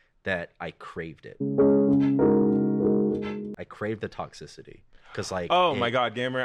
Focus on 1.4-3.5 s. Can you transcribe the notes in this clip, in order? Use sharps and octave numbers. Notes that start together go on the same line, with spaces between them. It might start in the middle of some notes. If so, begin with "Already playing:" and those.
Already playing: C#3 G#3 C#4 G#4
G#3 C#4 G#4
C#3
G#3 D#4 F#4 A#4
C#3
G#3 D#4 F#4 A#4
G#3